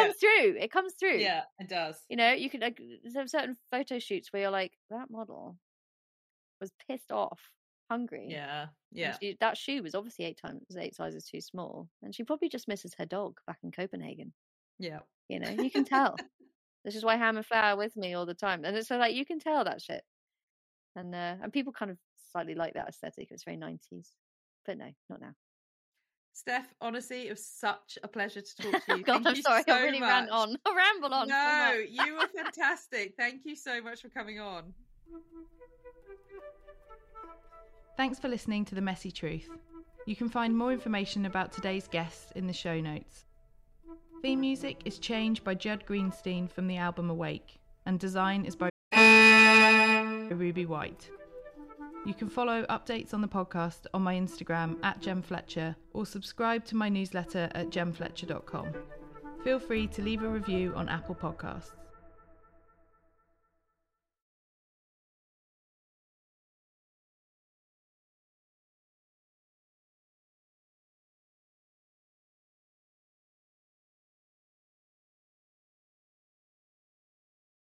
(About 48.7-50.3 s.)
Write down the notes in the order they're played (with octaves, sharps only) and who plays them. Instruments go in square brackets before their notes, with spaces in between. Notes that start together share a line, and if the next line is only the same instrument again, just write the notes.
[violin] A3 D#7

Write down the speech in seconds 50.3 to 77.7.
Ruby White. You can follow updates on the podcast on my Instagram at Gem Fletcher or subscribe to my newsletter at gemfletcher.com. Feel free to leave a review on Apple Podcasts.